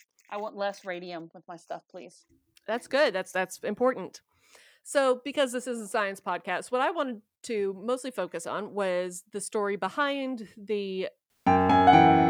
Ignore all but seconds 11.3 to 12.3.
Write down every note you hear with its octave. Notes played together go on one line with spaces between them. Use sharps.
F#2 G5
F#2 G#5
F#5
E3 G5